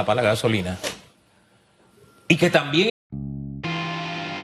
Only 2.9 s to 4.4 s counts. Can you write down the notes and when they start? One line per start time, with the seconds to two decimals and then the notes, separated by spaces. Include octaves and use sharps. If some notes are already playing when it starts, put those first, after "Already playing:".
3.12 C#2
3.64 G2 E3 F4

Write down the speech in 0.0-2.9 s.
para la gasolina. Y que también